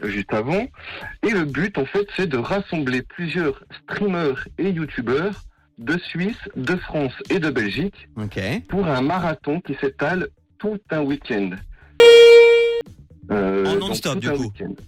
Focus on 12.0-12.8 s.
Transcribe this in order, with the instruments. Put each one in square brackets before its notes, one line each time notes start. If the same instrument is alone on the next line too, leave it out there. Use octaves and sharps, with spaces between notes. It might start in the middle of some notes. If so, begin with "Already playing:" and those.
Already playing: [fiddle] A#4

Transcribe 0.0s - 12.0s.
juste avant. Et le but, en fait, c'est de rassembler plusieurs streamers et youtubeurs de Suisse, de France et de Belgique pour un marathon qui s'étale tout un week-end.